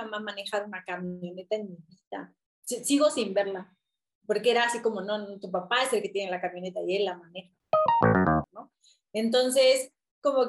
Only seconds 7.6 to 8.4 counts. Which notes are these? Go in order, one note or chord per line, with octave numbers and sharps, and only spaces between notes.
D#5
A#5
A1
F#2
D#2